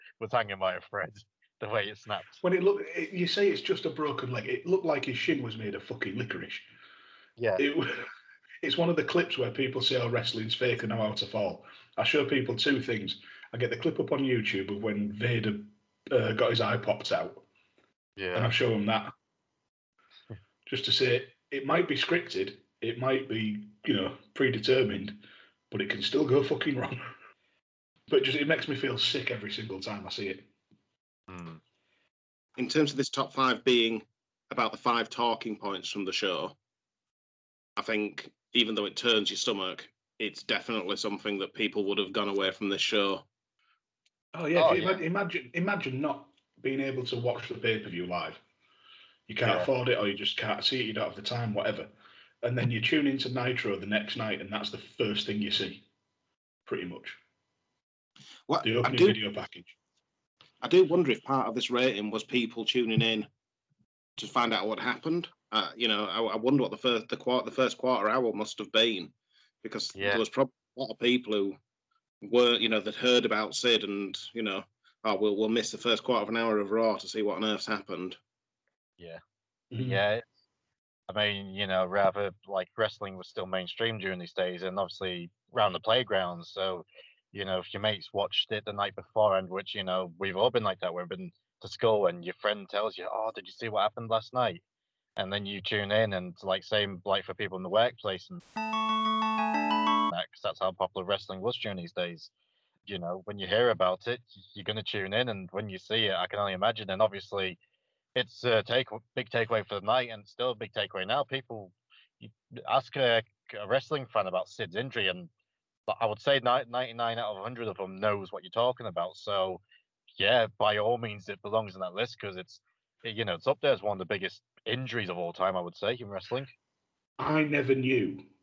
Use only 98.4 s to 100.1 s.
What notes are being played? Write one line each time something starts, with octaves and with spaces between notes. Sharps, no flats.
A3 A5
A3 C#6
A3 C#6
A3 C#6
A3 A5
A3 G#5
D4 A5
A3 B5
D4 C#6